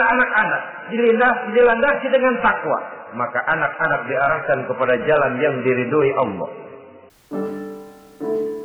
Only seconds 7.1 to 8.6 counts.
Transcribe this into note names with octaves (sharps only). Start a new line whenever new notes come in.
D3 G3 D4 A4
D3 A3 E4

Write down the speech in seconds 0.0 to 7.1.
anak-anak dilandasi dengan takwa. Maka anak-anak diarahkan kepada jalan yang diridhoi Allah.